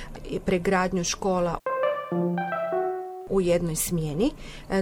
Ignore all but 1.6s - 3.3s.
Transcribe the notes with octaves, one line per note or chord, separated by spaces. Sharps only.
C5
D5
F3
G5
E5
F#4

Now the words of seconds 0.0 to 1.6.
i pregradnju škola